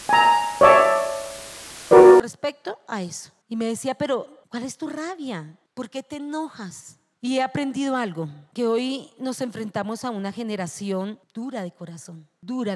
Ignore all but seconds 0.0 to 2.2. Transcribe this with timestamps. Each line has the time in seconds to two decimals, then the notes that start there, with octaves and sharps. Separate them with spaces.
0.09 G#5 A#5
0.61 C#5 D5 E5 A5
1.91 F#4 A#4 B4 D5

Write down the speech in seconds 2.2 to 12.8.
respecto a eso. Y me decía, pero ¿cuál es tu rabia? ¿Por qué te enojas? Y he aprendido algo, que hoy nos enfrentamos a una generación dura de corazón, dura